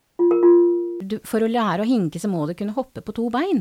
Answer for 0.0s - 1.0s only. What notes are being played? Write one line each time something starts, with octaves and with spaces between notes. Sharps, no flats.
F4
A#4
F4